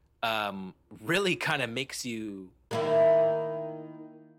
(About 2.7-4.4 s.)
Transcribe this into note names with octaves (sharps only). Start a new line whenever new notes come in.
D#3 A#3 E4